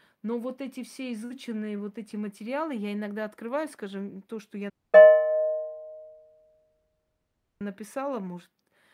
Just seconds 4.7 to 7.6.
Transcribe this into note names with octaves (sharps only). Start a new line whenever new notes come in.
A#4 D#5 G5 C6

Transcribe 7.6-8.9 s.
написала, может,